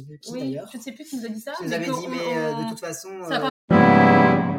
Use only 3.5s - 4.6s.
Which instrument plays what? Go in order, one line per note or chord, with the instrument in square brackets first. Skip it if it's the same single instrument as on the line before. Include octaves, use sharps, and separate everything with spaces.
[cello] G#2 C#3 [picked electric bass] F3 A#3 [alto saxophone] G3 [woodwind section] B3 E4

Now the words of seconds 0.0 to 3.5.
plus qui oui, d'ailleurs, je ne sais plus qui nous a dit ça. qui nous avait dit, on- mais euh, on- de toute façon, ça n'a pas euh,